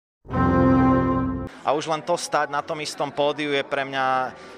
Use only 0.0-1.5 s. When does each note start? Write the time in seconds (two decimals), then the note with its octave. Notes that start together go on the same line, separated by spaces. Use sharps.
0.29 G1 C2 F2 C4